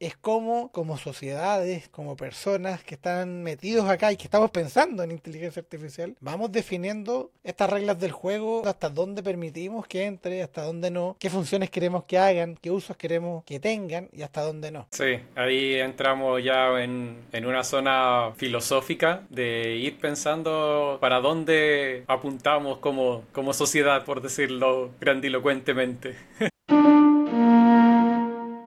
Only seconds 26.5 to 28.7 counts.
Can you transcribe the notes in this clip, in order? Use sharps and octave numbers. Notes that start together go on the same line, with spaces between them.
D4
A#3